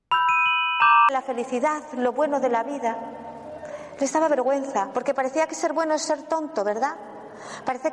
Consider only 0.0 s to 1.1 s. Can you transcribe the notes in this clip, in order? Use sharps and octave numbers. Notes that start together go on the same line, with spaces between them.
B5 E6 G6 F7
D#7
F#7
A#5 D6 G6 E7